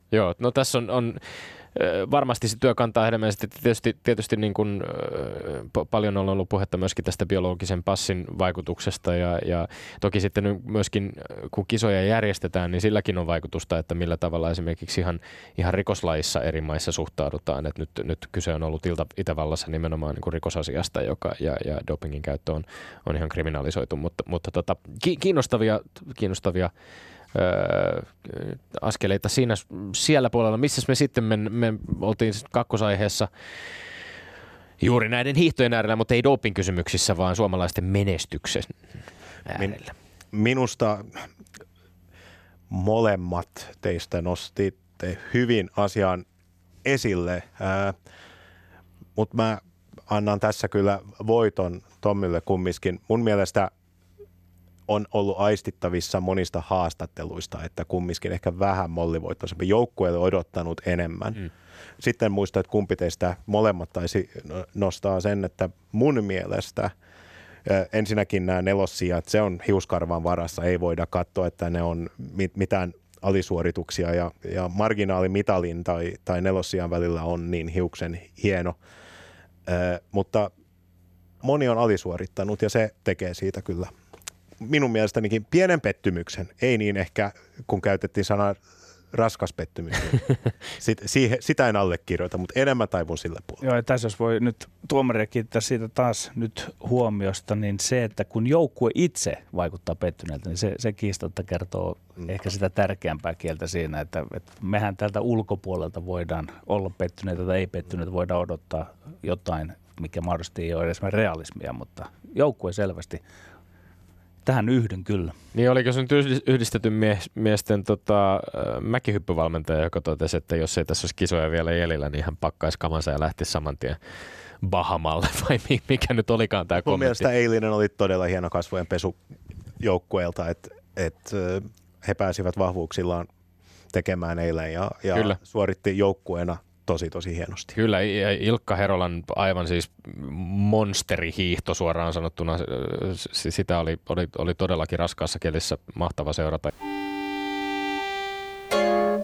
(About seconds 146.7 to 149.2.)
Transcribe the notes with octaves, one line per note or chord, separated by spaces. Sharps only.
D4 G4
G#3 F4 G#4 C#5 D5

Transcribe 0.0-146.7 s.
Joo, no tässä on, on varmasti se työ kantaa hedelmällisesti. Tietysti, tietysti niin kuin, paljon on ollut puhetta myöskin tästä biologisen passin vaikutuksesta ja, ja toki sitten myöskin kun kisoja järjestetään, niin silläkin on vaikutusta, että millä tavalla esimerkiksi ihan, ihan rikoslaissa eri maissa suhtaudutaan. Et nyt, nyt kyse on ollut Ilta, Itävallassa nimenomaan niin kuin rikosasiasta, joka, ja, ja dopingin käyttö on, on ihan kriminalisoitu, mutta, mutta tota, kiinnostavia, kiinnostavia öö, askeleita siinä, siellä puolella. Missä me sitten me, me oltiin kakkosaiheessa juuri näiden hiihtojen äärellä, mutta ei doping-kysymyksissä, vaan suomalaisten menestyksen äärellä. Minusta molemmat teistä nostitte hyvin asian esille, mutta mä annan tässä kyllä voiton Tommille kumminkin. Mun mielestä on ollut aistittavissa monista haastatteluista, että kumminkin ehkä vähän mollivoittoisempi. Joukkue on odottanut enemmän. Mm. Sitten muista, että kumpi teistä molemmat taisi nostaa sen, että mun mielestä ensinnäkin nämä nelossijat, se on hiuskarvan varassa, ei voida katsoa, että ne on mitään alisuorituksia ja, ja marginaalimitalin tai, tai nelossijan välillä on niin hiuksen hieno. Ö, mutta moni on alisuorittanut ja se tekee siitä kyllä minun mielestänikin pienen pettymyksen. Ei niin ehkä, kun käytettiin sanaa raskas pettymys. Sit, siihen, sitä en allekirjoita, mutta enemmän taivun sille puolelle. Joo, ja tässä jos voi nyt tuomaria kiittää siitä taas nyt huomiosta, niin se, että kun joukkue itse vaikuttaa pettyneeltä, niin se, se kiistatta kertoo mm. ehkä sitä tärkeämpää kieltä siinä, että, että mehän tältä ulkopuolelta voidaan olla pettyneitä tai ei pettyneitä, voidaan odottaa jotain, mikä mahdollisesti ei ole edes realismia, mutta joukkue selvästi Tähän yhdyn kyllä. Niin oliko se nyt yhdistetty mie- miesten tota, mäkihyppyvalmentaja, joka totesi, että jos ei tässä olisi kisoja vielä jäljellä, niin hän pakkaisi kamansa ja lähti saman tien Bahamalle, vai mikä nyt olikaan tämä kommentti? Mun mielestä eilinen oli todella hieno kasvojen pesu joukkueelta, että et, he pääsivät vahvuuksillaan tekemään eilen ja, ja Kyllä. suoritti joukkueena– tosi tosi hienosti. Kyllä, Ilkka Herolan aivan siis monsterihiihto suoraan sanottuna, sitä oli, oli, oli todellakin raskaassa kelissä mahtava seurata.